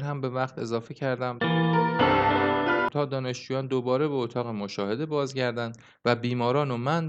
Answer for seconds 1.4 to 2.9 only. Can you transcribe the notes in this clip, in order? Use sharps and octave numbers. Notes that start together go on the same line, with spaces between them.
E3 A#3 A6
A#4
C2 G2 B3 C4 A4 F#7
B3 D4
F4 B4 F6